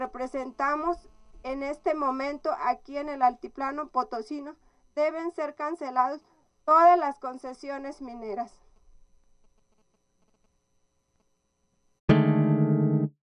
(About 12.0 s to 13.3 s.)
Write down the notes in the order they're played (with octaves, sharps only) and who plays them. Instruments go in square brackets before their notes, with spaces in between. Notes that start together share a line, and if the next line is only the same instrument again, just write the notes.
[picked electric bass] D3 D#3 G#3 A3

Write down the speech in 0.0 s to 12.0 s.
representamos en este momento aquí en el altiplano potosino deben ser cancelados todas las concesiones mineras.